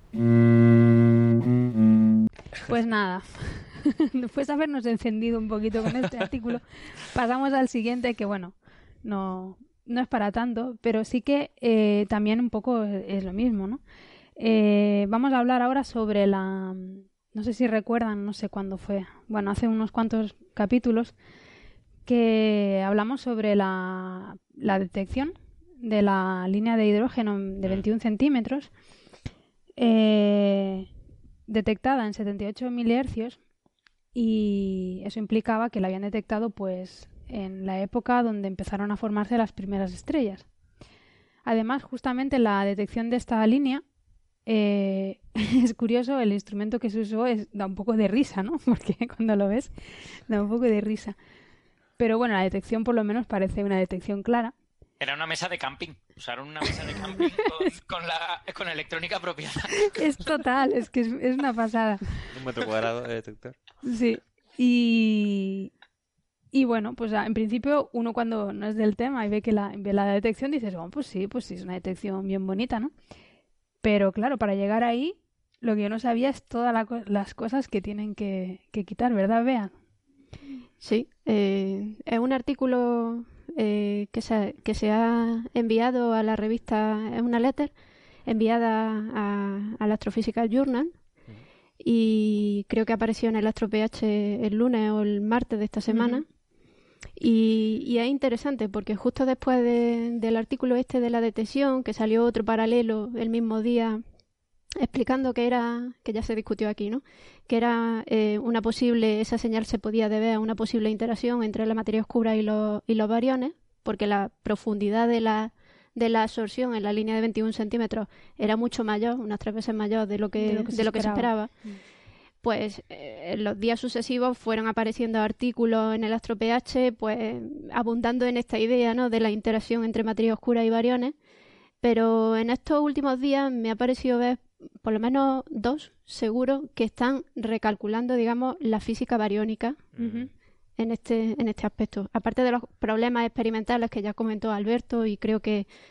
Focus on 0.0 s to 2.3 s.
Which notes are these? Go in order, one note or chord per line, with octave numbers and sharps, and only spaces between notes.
A#2
B2
A2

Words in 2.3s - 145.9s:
pues nada. Después de habernos encendido un poquito con este artículo, pasamos al siguiente que, bueno, no, no es para tanto, pero sí que eh, también un poco es, lo mismo, ¿no? Eh, vamos a hablar ahora sobre la... No sé si recuerdan, no sé cuándo fue. Bueno, hace unos cuantos capítulos que hablamos sobre la, la detección de la línea de hidrógeno de 21 centímetros eh, detectada en 78 milihercios y eso implicaba que la habían detectado pues en la época donde empezaron a formarse las primeras estrellas. Además, justamente la detección de esta línea eh, es curioso, el instrumento que se usó es, da un poco de risa, ¿no? Porque cuando lo ves da un poco de risa. Pero bueno, la detección por lo menos parece una detección clara. Era una mesa de camping. Usaron una mesa de camping con, la, con electrónica apropiada. Es total, es que es, una pasada. Un metro cuadrado de detector. Sí. Y, y bueno, pues en principio uno cuando no es del tema y ve que la, ve la detección dices, bueno, pues sí, pues sí, es una detección bien bonita, ¿no? Pero claro, para llegar ahí, lo que yo no sabía es todas las cosas que tienen que, quitar, ¿verdad, Bea? Sí, eh, es un artículo eh, que, se, que se ha enviado a la revista, es una letter enviada al Astrophysical Journal. Y creo que apareció en el AstroPH el lunes o el martes de esta semana. y, es interesante porque justo después del artículo este de la detección, que salió otro paralelo el mismo día explicando que era, que ya se discutió aquí, ¿no? Que era eh, una posible, esa señal se podía deber a una posible interacción entre la materia oscura y los, y los bariones, porque la profundidad de la, de la absorción en la línea de 21 centímetros era mucho mayor, unas tres veces mayor de lo que, de lo que, se, esperaba. Mm. Pues eh, en los días sucesivos fueron apareciendo artículos en el AstroPH, pues abundando en esta idea, ¿no? De la interacción entre materia oscura y bariones. Pero en estos últimos días me ha parecido ver por lo menos dos, seguro, que están recalculando, digamos, la física bariónica en, este, en este aspecto. Aparte de los problemas experimentales que ya comentó Alberto, y creo que